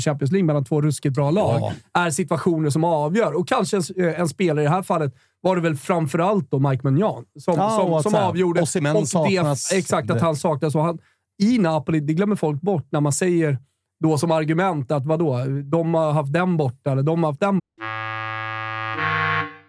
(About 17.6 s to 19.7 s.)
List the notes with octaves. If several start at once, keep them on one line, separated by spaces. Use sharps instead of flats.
A2
G2 D#3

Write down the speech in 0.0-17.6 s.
i Champions League mellan två ruskigt bra lag, är situationer som avgör. Och kanske en, en spelare i det här fallet var det väl framförallt då Mike Magnan som, Ja, och som, som avgjorde. Osimhen och det, exakt, att han saknas. Och han, I Napoli, det glömmer folk bort när man säger då som argument att vadå, de har haft den borta eller de har haft den